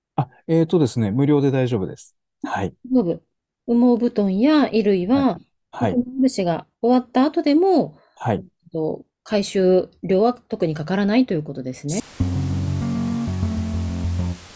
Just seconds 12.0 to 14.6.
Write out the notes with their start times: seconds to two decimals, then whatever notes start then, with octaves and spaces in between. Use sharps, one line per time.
12.20 F#2 C4
12.35 C#3
12.50 F#2
12.66 C#3
12.81 F#2 A#3
12.96 C#3
13.12 C#3
13.27 F#2
13.42 F2 A3
13.57 F2
13.73 F2
13.88 F2
14.04 F2
14.18 F2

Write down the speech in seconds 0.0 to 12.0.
あ、えーとですね、無料で大丈夫です。はい。羽毛羽毛布団や衣類は、はい。マルシェが終わった後でも、はい。と回収料は特にかからないということですね。